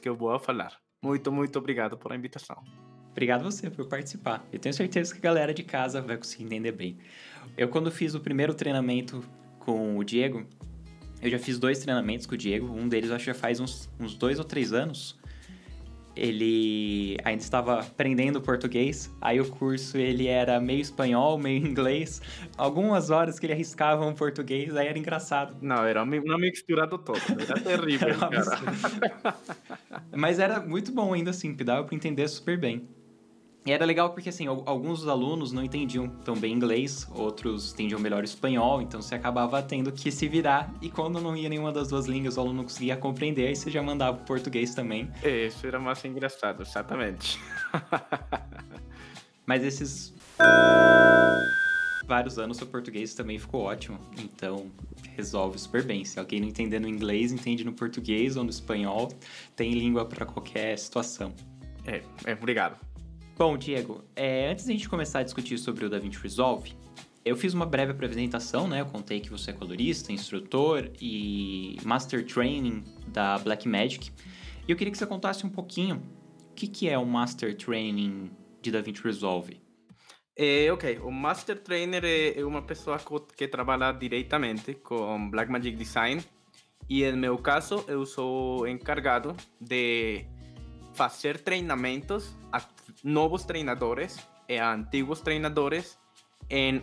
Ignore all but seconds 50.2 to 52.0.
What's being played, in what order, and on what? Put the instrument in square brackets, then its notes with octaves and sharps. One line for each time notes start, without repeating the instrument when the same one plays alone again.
[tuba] B1 [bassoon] E4 [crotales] F#6 G6